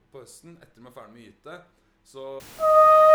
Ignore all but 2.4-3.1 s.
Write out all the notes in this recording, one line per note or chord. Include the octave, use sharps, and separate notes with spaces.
D#5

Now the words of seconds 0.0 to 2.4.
på høsten, etter at man er ferdig med gyte, så,